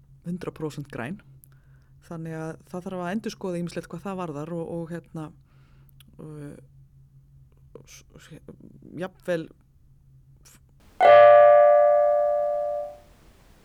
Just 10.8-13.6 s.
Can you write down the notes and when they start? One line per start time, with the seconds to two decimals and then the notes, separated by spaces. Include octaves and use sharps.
11.01 D5 F5 F#5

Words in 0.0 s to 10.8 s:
100% græn þannig að það þarf að endur skoða ímislegt hvað það varðar og, og hérna uh, jafnvel